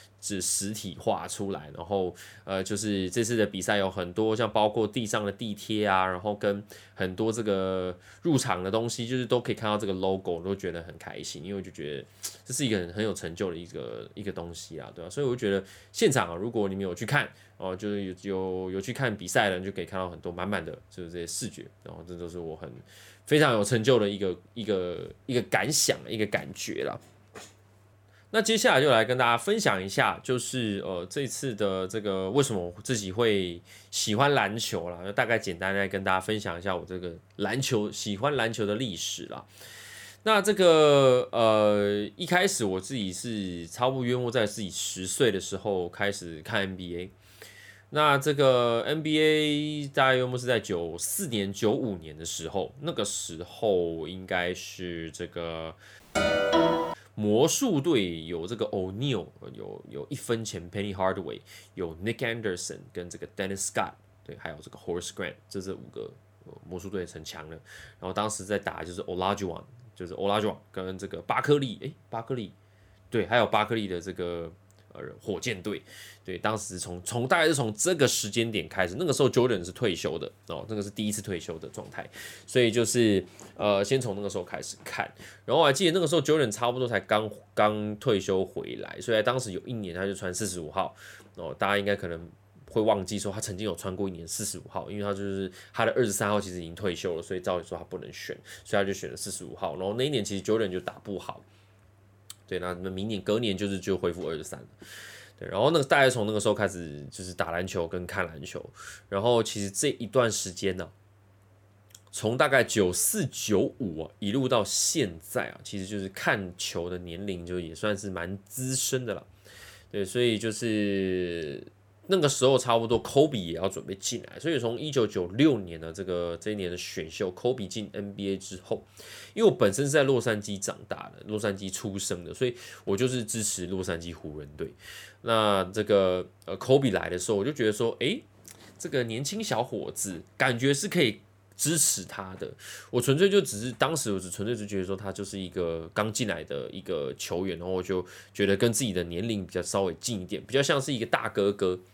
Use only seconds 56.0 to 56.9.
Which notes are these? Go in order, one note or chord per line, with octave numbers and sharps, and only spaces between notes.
D#4 B4 D5 F#5 F6
E4 A#5 B5 E6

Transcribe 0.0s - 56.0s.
是实体化出来，然后呃，就是这次的比赛有很多，像包括地上的地贴啊，然后跟 很多这个入场的东西，就是都可以看到这个 logo，都觉得很开心，因为我就觉得 这是一个很很有成就的一个一个东西啊，对吧？所以我就觉得现场啊，如果你们有去看哦，就是有有有去看比赛的人就可以看到很多满满的，就是这些视觉，然后这都是我很非常有成就的一个一个一个感想，一个感觉了。那接下来就来跟大家分享一下，就是呃这次的这个为什么我自己会喜欢篮球啦，就大概简单来跟大家分享一下我这个篮球喜欢篮球的历史啦。那这个呃一开始我自己是超不冤枉在自己十岁的时候开始看 NBA。那这个 NBA 大约莫是在九四年、九五年的时候，那个时候应该是这个。